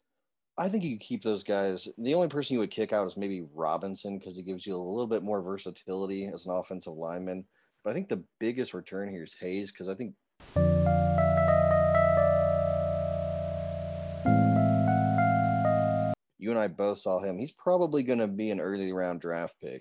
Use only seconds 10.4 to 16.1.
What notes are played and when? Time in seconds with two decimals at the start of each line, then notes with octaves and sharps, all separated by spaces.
10.56 F2 D3 F3 D5
10.86 F5
11.18 E5
11.37 E5
11.48 D#5
11.71 D#5
11.95 E5
12.17 D5
14.25 A2 E3 G#3 C4 F5
14.56 E5
14.88 F#5
15.18 F5
15.65 D#5